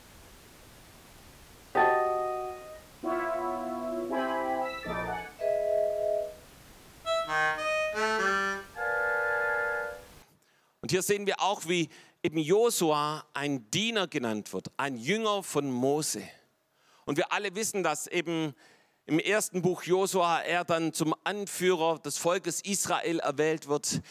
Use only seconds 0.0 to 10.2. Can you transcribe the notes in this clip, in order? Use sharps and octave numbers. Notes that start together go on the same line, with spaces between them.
F#4 G4 D#5 F#5 A5
B3 E4 F4 C#5 E5
C4 E4 G4 C5 G#5 B5
E6 B6
A#1 E3 D#4 A4 D6 A6
F#5 G#5
G#4 B4 D#5 E5
E5
D#3
D#5
A3
G3
A#4 B4 D5 F5 G#5 A5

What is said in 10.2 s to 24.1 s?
Und hier sehen wir auch, wie eben Josua ein Diener genannt wird, ein Jünger von Mose. Und wir alle wissen, dass eben im ersten Buch Josua er dann zum Anführer des Volkes Israel erwählt wird.